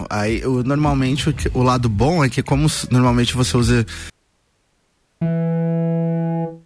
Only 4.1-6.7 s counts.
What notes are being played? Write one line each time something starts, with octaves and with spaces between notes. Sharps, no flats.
E3